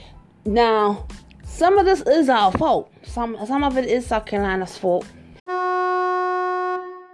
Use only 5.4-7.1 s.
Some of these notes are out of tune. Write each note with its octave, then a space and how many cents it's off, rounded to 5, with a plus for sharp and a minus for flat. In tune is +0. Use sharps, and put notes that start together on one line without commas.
F#4 -25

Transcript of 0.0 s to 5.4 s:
Now, some of this is our fault. Some some of it is South Carolina's fault